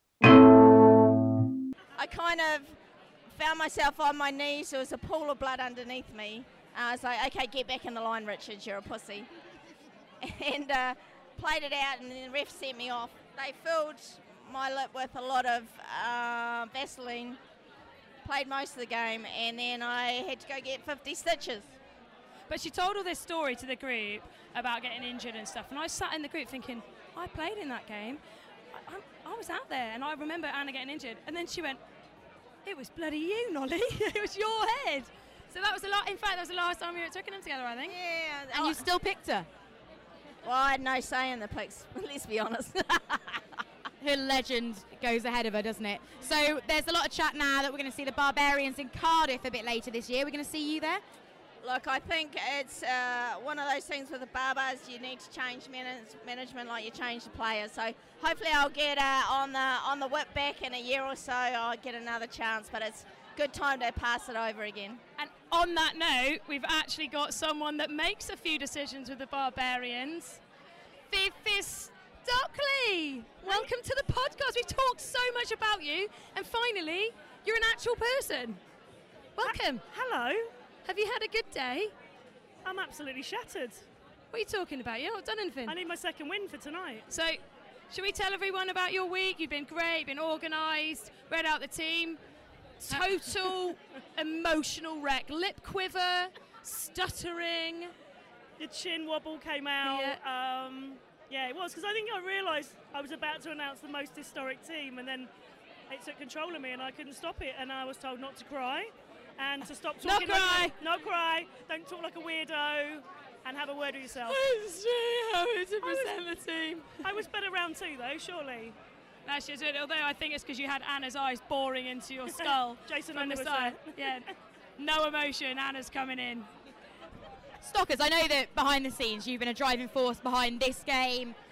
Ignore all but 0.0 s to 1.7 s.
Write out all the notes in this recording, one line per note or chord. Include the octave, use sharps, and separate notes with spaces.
A2 A3 C4 E4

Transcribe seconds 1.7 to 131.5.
I kind of found myself on my knees. There was a pool of blood underneath me. I was like, okay, get back in the line, Richard. You're a pussy. and uh, played it out, and then the ref sent me off. They filled my lip with a lot of uh, Vaseline played most of the game, and then I had to go get 50 stitches. But she told all this story to the group about getting injured and stuff. And I sat in the group thinking, I played in that game. I, I, I was out there, and I remember Anna getting injured. And then she went, It was bloody you, Nolly. it was your head. So that was a lot. In fact, that was the last time we were at Twickenham together, I think. Yeah. And you still picked her? Well, I had no say in the picks, let's be honest. her legend goes ahead of her, doesn't it? So there's a lot of chat now that we're going to see the Barbarians in Cardiff a bit later this year. We're going to see you there. Look, I think it's uh, one of those things with the Barbars. You need to change manage- management like you change the players. So hopefully, I'll get uh, on the on the whip back in a year or so. I'll get another chance, but it's good time to pass it over again. And on that note, we've actually got someone that makes a few decisions with the Barbarians. Fifis Stockley! Welcome to the podcast. We've talked so much about you, and finally, you're an actual person. Welcome. Hello. Have you had a good day? I'm absolutely shattered. What are you talking about? You've not done anything. I need my second win for tonight. So, should we tell everyone about your week? You've been great, been organised, read out the team. Total emotional wreck. Lip quiver, stuttering. The chin wobble came out. Yeah. Um, yeah, it was because I think I realised I was about to announce the most historic team, and then it took control of me, and I couldn't stop it. And I was told not to cry, and to stop Not talking. cry. Like, not cry. Don't talk like a weirdo, and have a word with yourself. how to present the team. I was better round two though, surely. That's just it. although I think it's because you had Anna's eyes boring into your skull. Jason from the side. Yeah, no emotion. Anna's coming in. Stockers, I know that behind the scenes you've been a driving force behind this game,